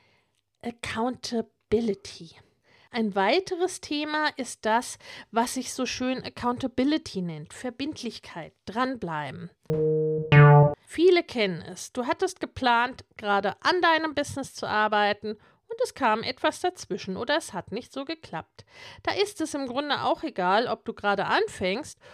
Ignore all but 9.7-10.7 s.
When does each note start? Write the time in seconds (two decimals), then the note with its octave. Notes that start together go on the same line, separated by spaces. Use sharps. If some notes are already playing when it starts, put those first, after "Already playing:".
Already playing: D#3
10.32 D3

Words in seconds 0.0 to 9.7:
Accountability. Ein weiteres Thema ist das, was sich so schön Accountability nennt, Verbindlichkeit, dranbleiben.